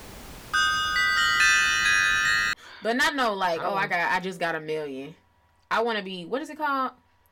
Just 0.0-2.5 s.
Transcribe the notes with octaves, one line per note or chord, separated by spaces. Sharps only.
D#6 F#6 G6
B6
F6 A#6 F#7
G6 A6 D#7 E7
G#6 D#7
G#6 A#6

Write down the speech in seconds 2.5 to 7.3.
but not no like, oh, Oh. I got I just got a million. I want to be what is it called?